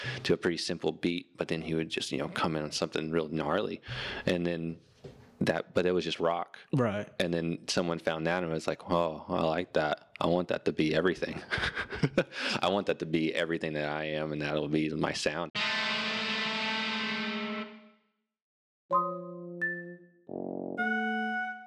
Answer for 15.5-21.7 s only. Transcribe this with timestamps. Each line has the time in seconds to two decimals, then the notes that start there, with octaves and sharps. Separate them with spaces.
15.56 G#3 A3
18.91 F3 C#5 C6 D#6
19.62 A6
20.28 F#1
20.78 A3 F#5